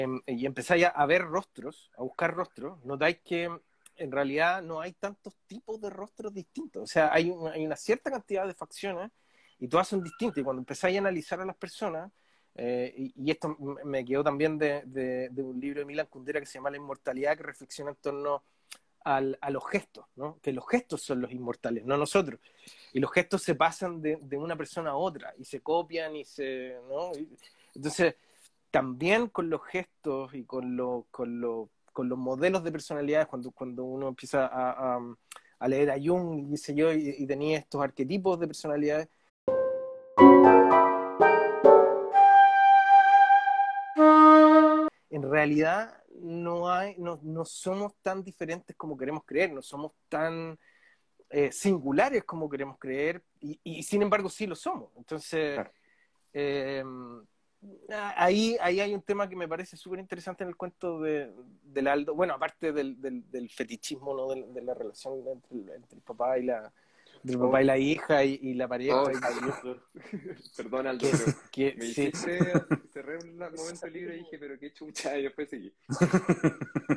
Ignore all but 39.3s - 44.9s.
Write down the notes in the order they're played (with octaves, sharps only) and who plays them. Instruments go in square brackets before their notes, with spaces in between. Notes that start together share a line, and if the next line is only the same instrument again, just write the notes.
[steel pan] C5
C#4 F#4 C5 B5 C#6
A#4 E5 G5 A5
E5 G5 B5 D6 D#6
G#4 A4 D#5 G5 A#5
G4 A4 A#4 C#5 D5 F#5
[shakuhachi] G5
D#4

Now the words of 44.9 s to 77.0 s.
en realidad no, hay, no, no somos tan diferentes como queremos creer, no somos tan eh, singulares como queremos creer, y, y, sin embargo sí lo somos. Entonces, claro. eh, ahí, ahí hay un tema que me parece súper interesante en el cuento de, del Aldo, bueno, aparte del, del, del fetichismo, ¿no? de, de la relación entre, entre el papá y la del papá y la hija y, y la pareja. Oh, y... Perdón, Aldo, que, pero me sí. hiciste, cerré un momento libre y dije, pero qué chucha, y después seguí.